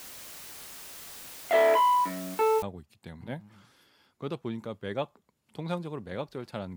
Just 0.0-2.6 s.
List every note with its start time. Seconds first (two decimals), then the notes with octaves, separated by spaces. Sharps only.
1.51 E4 A4 D5 E5 F5
1.75 B5 C6
2.05 F#2
2.39 A4